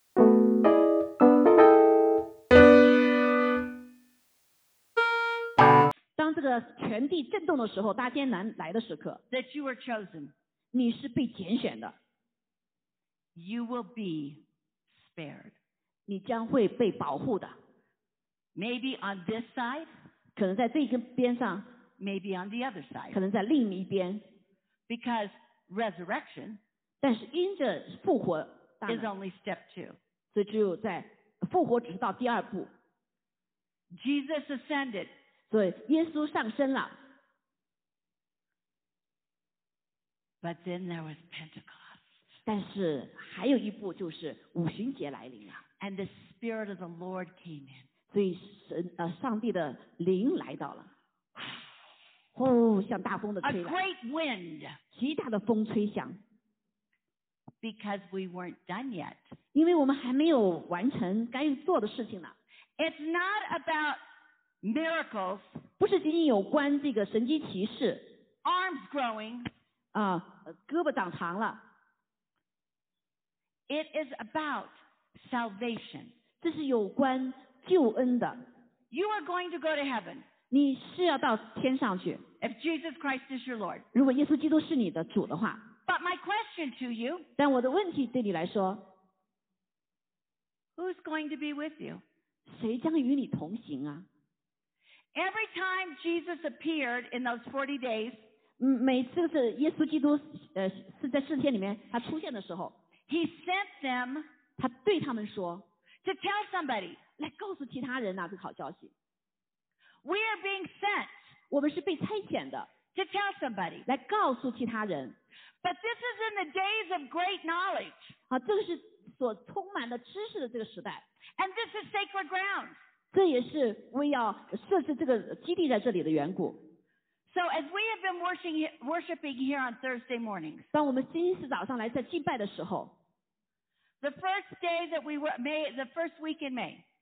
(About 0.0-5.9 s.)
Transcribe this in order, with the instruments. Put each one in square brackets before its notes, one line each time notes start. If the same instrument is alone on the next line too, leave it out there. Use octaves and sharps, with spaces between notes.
[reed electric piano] A3 B3 F#4
E4 G#4 D5 D#5
B3 D4 E6
F4 A4 A#4 D#5
E4 G#4 A4 D#5 E5 G5
[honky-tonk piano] B3 D4
[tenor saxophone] A#4
[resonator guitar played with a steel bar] B2 [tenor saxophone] D3 [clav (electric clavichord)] D5 G5 G#5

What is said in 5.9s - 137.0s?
当这个全地震动的时候，大艰难来的时刻， that you are chosen. 你是被拣选的，You will be spared. 你将会被保护的。Maybe on this side, 可能在这个边上，maybe on the other 可 side. 能在另一边，Because resurrection 但是因着复活，大 is 能 only step two. 所以只有在复活只是到第二步，Jesus ascended. 所以耶稣上升了。But then there was Pentecost. 但是还有一步就是五旬节来临了， And the Spirit of the Lord came in. 所以神呃上帝的灵来到了，呼、像大风的 A 吹来， great wind. 极大的风吹响，Because we weren't done yet. 因为我们还没有完成该做的事情呢，It's not about miracles, 不是仅仅有关这个神机骑士 arms growing. 啊、呃胳膊长长了，It is about salvation. 这是有关救恩的。You are going to go to heaven 你是要到天上去， if Jesus Christ is your Lord. 如果耶稣基督是你的主的话。But my question to you, 但我的问题对你来说，who's going to be with you? 谁将与你同行啊？Every time Jesus appeared in those 40 days, 嗯，每次是耶稣基督呃是在四天里面他出现的时候，he sent them 他对他们说 to tell somebody, 来告诉其他人呐、这个好消息，we are being sent 我们是被差遣的， to tell somebody. 来告诉其他人 But this is in the days of great knowledge, 啊，这个是所充满了知识的这个时代，and this is sacred ground. 这也是为要设置这个基地在这里的缘故。So as we have been worshiping, worshiping here on Thursday mornings, 当我们星期四早上来在敬拜的时候 the first day that we were May, the first week in May,